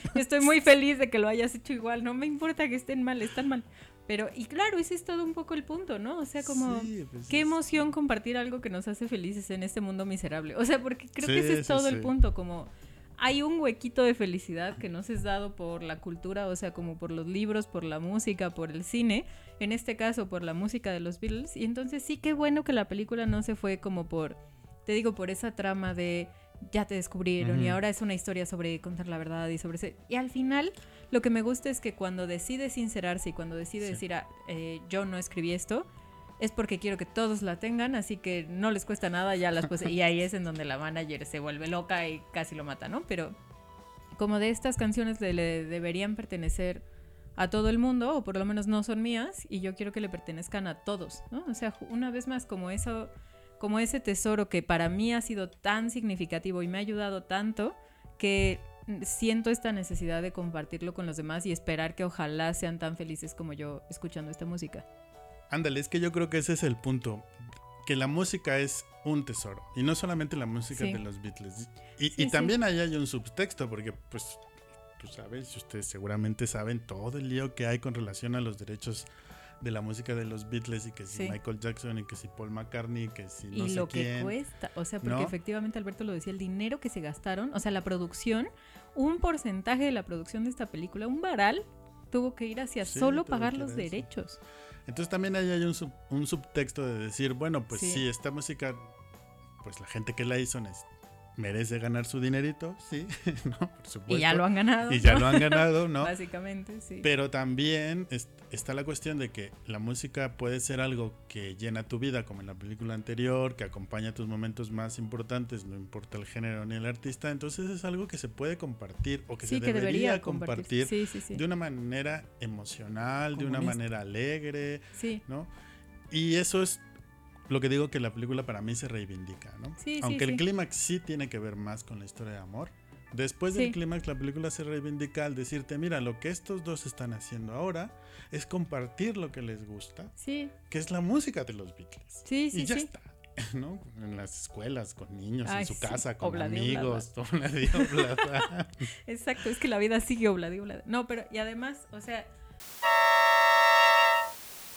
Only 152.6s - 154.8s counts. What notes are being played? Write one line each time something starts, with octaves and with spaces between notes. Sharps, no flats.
C#5 D5 E5 A#5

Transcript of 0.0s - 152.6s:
estoy muy feliz de que lo hayas hecho igual, no me importa que estén mal, están mal. Pero, y claro, ese es todo un poco el punto, ¿no? O sea, como, pues qué emoción compartir algo que nos hace felices en este mundo miserable. O sea, porque creo que ese es todo el punto, como hay un huequito de felicidad que nos es dado por la cultura, o sea, como por los libros, por la música, por el cine, en este caso por la música de los Beatles, y entonces sí que bueno que la película no se fue como por, te digo, por esa trama de ya te descubrieron y ahora es una historia sobre contar la verdad y sobre ese... Y al final lo que me gusta es que cuando decide sincerarse y cuando decide decir, ah, eh, yo no escribí esto, es porque quiero que todos la tengan, así que no les cuesta nada, ya las puse. Y ahí es en donde la manager se vuelve loca y casi lo mata, ¿no? Pero como de estas canciones le, deberían pertenecer a todo el mundo, o por lo menos no son mías, y yo quiero que le pertenezcan a todos, ¿no? O sea, una vez más, como eso, como ese tesoro que para mí ha sido tan significativo y me ha ayudado tanto, que siento esta necesidad de compartirlo con los demás y esperar que ojalá sean tan felices como yo escuchando esta música. Ándale, es que yo creo que ese es el punto. Que la música es un tesoro. Y no solamente la música de los Beatles. Y, también ahí hay un subtexto, porque pues tú sabes, ustedes seguramente saben todo el lío que hay con relación a los derechos de la música de los Beatles y que si Michael Jackson y que si Paul McCartney, que si no y lo que cuesta, o sea, porque efectivamente Alberto lo decía, el dinero que se gastaron, o sea, la producción, un porcentaje de la producción de esta película, un varal, tuvo que ir hacia solo pagar los derechos. Entonces también ahí hay un, un subtexto de decir, bueno, pues sí. esta música, pues la gente que la hizo merece ganar su dinerito, sí, ¿no? Por supuesto. Y ya lo han ganado. Y ya lo han ganado, ¿no? Básicamente, sí. Pero también está la cuestión de que la música puede ser algo que llena tu vida, como en la película anterior, que acompaña tus momentos más importantes, no importa el género ni el artista, entonces es algo que se puede compartir o que se debería, compartir, de una manera emocional, de una manera alegre, ¿no? Y eso es lo que digo que la película para mí se reivindica, ¿no? Aunque el clímax sí tiene que ver más con la historia de amor. Después del clímax la película se reivindica al decirte, mira, lo que estos dos están haciendo ahora es compartir lo que les gusta, sí. que es la música de los Beatles. Sí, sí, y ya está. ¿no? En las escuelas, con niños, en su casa, con amigos, Exacto, es que la vida sigue obladi, No, pero y además, o sea,